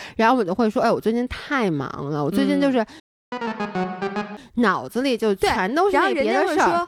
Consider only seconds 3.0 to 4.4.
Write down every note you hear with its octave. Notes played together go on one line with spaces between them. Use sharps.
B3
A#3
A3
G#3
F#3
G3
G#3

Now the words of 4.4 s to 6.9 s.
脑子里就全都是那别的事儿。